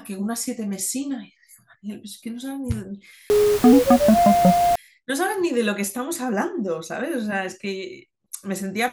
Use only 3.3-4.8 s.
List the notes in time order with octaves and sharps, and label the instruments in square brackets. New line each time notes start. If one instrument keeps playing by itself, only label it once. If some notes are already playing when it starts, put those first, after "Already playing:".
Already playing: [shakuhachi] G#4
[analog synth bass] B3 [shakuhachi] A4
[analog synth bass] C#4 [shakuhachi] B4
[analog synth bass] B3 [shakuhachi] C#5
[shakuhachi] D5
[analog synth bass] A3
[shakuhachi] F5
[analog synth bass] G#3
F#3